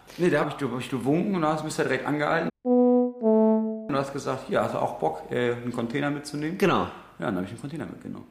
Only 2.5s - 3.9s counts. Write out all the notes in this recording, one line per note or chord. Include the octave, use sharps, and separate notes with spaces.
B3
A3